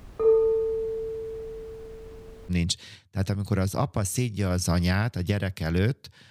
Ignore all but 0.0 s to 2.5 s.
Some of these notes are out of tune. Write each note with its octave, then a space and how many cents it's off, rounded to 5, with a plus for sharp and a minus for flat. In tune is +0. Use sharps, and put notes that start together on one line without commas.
A4 +25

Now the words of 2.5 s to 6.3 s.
nincs. Tehát amikor az apa szidja az anyát a gyerek előtt,